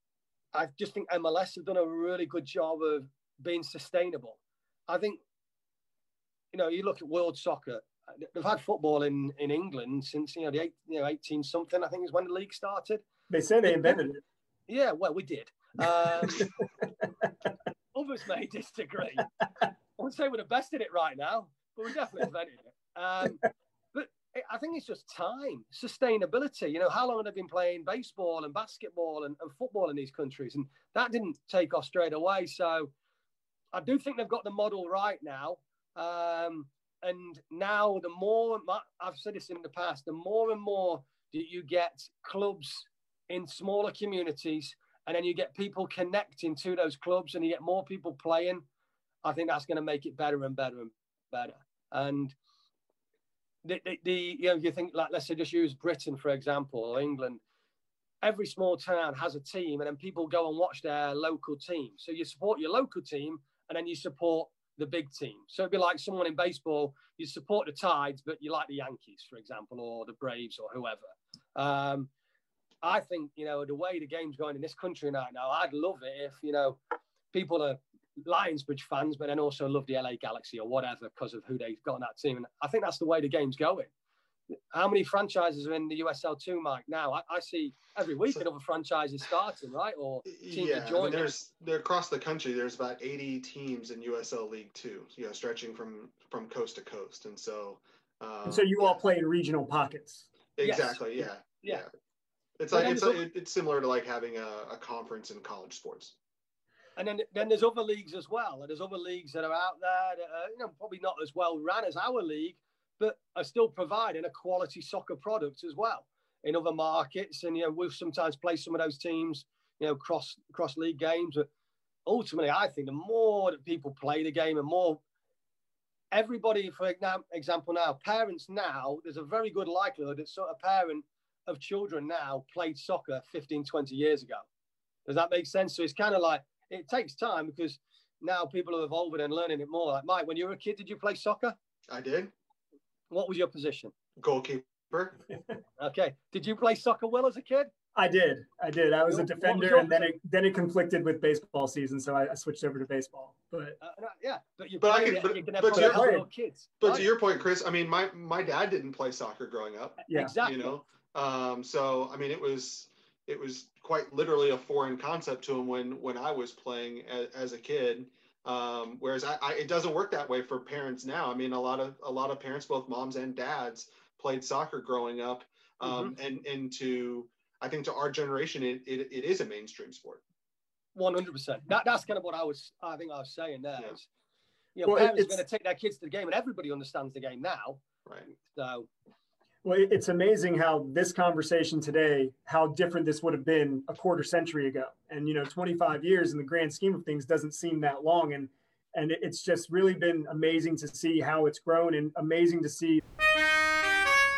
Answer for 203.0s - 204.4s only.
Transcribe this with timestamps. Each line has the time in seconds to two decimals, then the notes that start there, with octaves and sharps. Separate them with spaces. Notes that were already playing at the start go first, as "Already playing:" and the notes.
203.20 D#5
203.36 D#4
203.83 G4
204.05 C#5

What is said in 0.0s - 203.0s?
I just think MLS have done a really good job of being sustainable. I think, you know, you look at world soccer, they've had football in, in England since you know the eight, you know eighteen something. I think is when the league started. They say they invented it. Yeah, well, we did. Um, others may disagree. I would say we're the best at it right now, but we definitely invented it. Um, but I think it's just time, sustainability. You know, how long have they been playing baseball and basketball and, and football in these countries? And that didn't take off straight away. So I do think they've got the model right now. Um, and now, the more I've said this in the past, the more and more that you get clubs in smaller communities, and then you get people connecting to those clubs, and you get more people playing. I think that's going to make it better and better and better. And the, the, the you know, you think like let's say just use Britain for example or England. Every small town has a team, and then people go and watch their local team. So you support your local team, and then you support the big team. So it'd be like someone in baseball, you support the Tides, but you like the Yankees, for example, or the Braves or whoever. Um, I think, you know, the way the game's going in this country right now, I'd love it if, you know, people are Lionsbridge fans, but then also love the LA Galaxy or whatever because of who they've got on that team. And I think that's the way the game's going. How many franchises are in the USL two, Mike? Now I, I see every week so, another franchise is starting, right? Or yeah, I mean, there's they're across the country. There's about 80 teams in USL League Two, you know, stretching from from coast to coast, and so. Um, and so you all play in regional pockets. Exactly. Yes. Yeah. yeah. yeah. It's like it's, it's similar to like having a, a conference in college sports. And then, then there's other leagues as well. And there's other leagues that are out there that are, you know, probably not as well run as our league, but are still providing a quality soccer product as well in other markets. And, you know, we've sometimes played some of those teams, you know, cross, cross league games. But ultimately, I think the more that people play the game and more everybody, for example, now, parents now, there's a very good likelihood that sort of parent of children now played soccer 15, 20 years ago. Does that make sense? So it's kind of like, it takes time because now people are evolving and learning it more. Like Mike, when you were a kid, did you play soccer? I did. What was your position? Goalkeeper. okay. Did you play soccer well as a kid? I did. I did. I was a defender, was and then it then it conflicted with baseball season, so I, I switched over to baseball. But uh, yeah, but you but I can, but, you can but, to your, kids. But right? to your point, Chris, I mean, my my dad didn't play soccer growing up. Yeah, exactly. You know, um, so I mean, it was it was quite literally a foreign concept to him when when I was playing as, as a kid. Um, whereas I, I, it doesn't work that way for parents now. I mean, a lot of a lot of parents, both moms and dads, played soccer growing up, um, mm-hmm. and and to I think to our generation, it, it, it is a mainstream sport. One hundred percent. That's kind of what I was. I think I was saying there. Yeah. Is, you know, well, parents are going to take their kids to the game, and everybody understands the game now. Right. So well, it's amazing how this conversation today, how different this would have been a quarter century ago. And, you know, 25 years in the grand scheme of things doesn't seem that long. And, and it's just really been amazing to see how it's grown and amazing to see